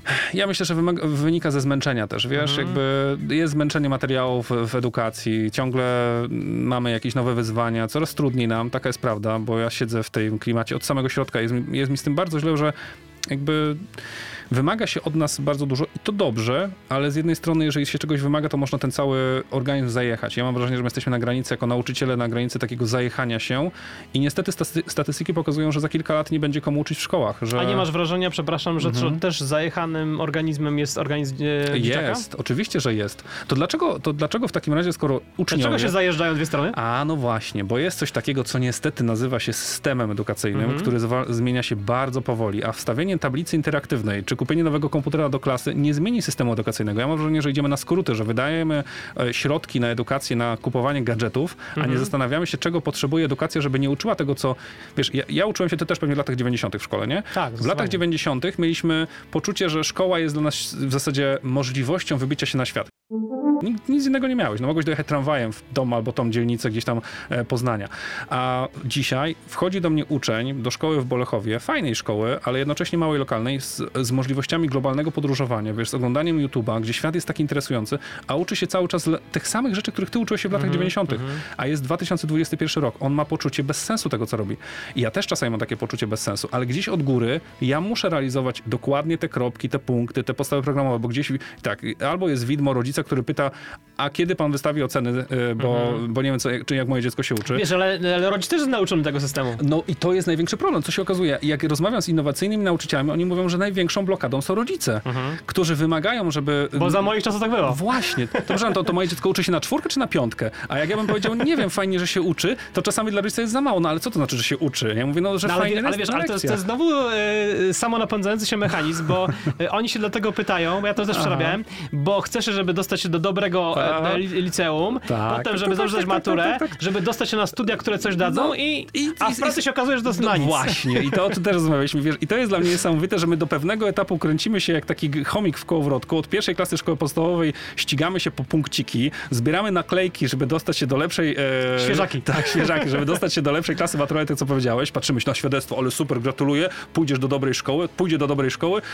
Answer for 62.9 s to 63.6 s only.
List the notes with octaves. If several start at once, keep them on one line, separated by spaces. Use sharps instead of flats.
A3
C4
D4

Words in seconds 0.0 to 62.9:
Ja myślę, że wynika ze zmęczenia też, wiesz, mhm. jakby jest zmęczenie materiałów w edukacji, ciągle mamy jakieś nowe wyzwania, coraz trudniej nam, taka jest prawda, bo ja siedzę w tym klimacie od samego środka, jest, jest mi z tym bardzo źle, że jakby wymaga się od nas bardzo dużo i to dobrze, ale z jednej strony, jeżeli się czegoś wymaga, to można ten cały organizm zajechać. Ja mam wrażenie, że my jesteśmy na granicy, jako nauczyciele, na granicy takiego zajechania się i niestety statystyki pokazują, że za kilka lat nie będzie komu uczyć w szkołach. Że... A nie masz wrażenia, przepraszam, że mhm. też zajechanym organizmem jest organizm e, Jest, oczywiście, że jest. To dlaczego, to dlaczego w takim razie, skoro uczniowie... Dlaczego się zajeżdżają dwie strony? A, no właśnie, bo jest coś takiego, co niestety nazywa się systemem edukacyjnym, mhm. który zmienia się bardzo powoli, a wstawienie tablicy interaktywnej, czy kupienie nowego komputera do klasy nie zmieni systemu edukacyjnego. Ja mam wrażenie, że idziemy na skróty, że wydajemy e, środki na edukację, na kupowanie gadżetów, mhm. a nie mhm. zastanawiamy się, czego potrzebuje edukacja, żeby nie uczyła tego, co... Wiesz, ja, ja uczyłem się to też pewnie w latach 90. w szkole, nie? Tak. W latach 90. mieliśmy poczucie, że szkoła jest dla nas w zasadzie możliwością wybicia się na świat.